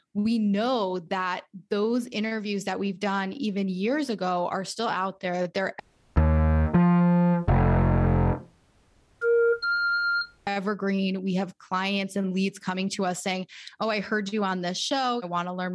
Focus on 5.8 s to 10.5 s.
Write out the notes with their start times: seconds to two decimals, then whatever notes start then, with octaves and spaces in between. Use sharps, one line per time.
6.17 D#2
6.74 F3
7.48 F1
9.22 A#4
9.63 F6